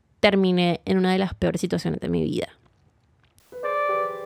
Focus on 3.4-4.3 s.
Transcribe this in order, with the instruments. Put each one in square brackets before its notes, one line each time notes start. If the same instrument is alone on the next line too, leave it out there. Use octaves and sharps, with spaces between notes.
[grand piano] B4
[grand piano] G#4 C5 [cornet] D5
[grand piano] G4 B4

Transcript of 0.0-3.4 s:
terminé en una de las peores situaciones de mi vida.